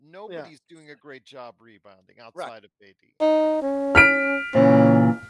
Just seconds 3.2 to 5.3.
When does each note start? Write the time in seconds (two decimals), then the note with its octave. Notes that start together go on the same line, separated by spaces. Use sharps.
3.21 D#4
3.62 C#4
3.95 F6 B6 D7
4.55 A#2 C#3 E3 C#4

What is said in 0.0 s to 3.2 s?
Nobody's doing a great job rebounding outside of AD.